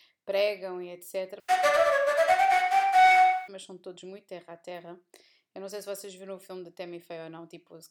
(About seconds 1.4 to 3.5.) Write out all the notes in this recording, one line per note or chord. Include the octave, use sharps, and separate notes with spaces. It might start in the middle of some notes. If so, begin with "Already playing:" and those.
F#5
D5
D5
E5
D5
C#5
D5
E5
F#5
G5
F#5
G5
F#5